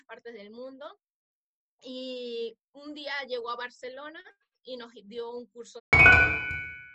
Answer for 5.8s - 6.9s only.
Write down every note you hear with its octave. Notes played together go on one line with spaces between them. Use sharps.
C#7
D#7
F#6
D7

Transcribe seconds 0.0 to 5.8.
partes del mundo. Y un día llegó a Barcelona y nos dio un curso